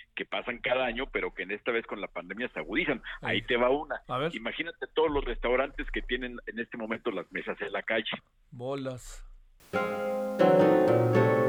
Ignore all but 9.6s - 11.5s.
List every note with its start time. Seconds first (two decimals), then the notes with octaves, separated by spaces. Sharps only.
9.73 G#3 C4 F5
10.39 D3 E3 F#3 C4
10.59 A3 D#4
10.88 A#2
11.13 C3 A3 C#5